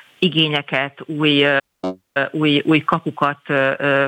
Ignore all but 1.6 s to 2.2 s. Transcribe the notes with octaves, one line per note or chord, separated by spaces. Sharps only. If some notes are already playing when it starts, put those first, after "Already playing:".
F#2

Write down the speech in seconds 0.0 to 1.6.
igényeket, új,